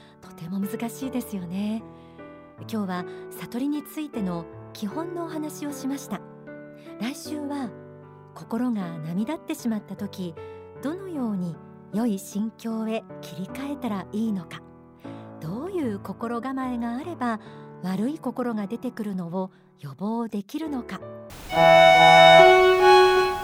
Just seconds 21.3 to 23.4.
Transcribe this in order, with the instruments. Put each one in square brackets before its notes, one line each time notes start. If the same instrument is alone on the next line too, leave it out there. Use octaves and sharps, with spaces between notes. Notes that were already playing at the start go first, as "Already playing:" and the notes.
[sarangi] E3 [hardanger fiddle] F#5
[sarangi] E3
F#4
[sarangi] F#4 [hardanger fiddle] G#5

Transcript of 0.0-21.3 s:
とても難しいですよね。今日は悟りについての基本のお話をしました。来週は心が波立ってしまった時どのように良い心境へ切り替えたらいいのか。どういう心構えがあれば悪い心が出てくるのを予防できるのか。